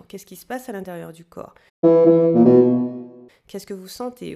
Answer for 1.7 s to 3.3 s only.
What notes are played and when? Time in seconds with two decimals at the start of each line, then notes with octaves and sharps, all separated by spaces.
1.83 E3
2.06 E3
2.35 A#2
2.45 B2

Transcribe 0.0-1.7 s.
Qu'est-ce qui se passe à l'intérieur du corps?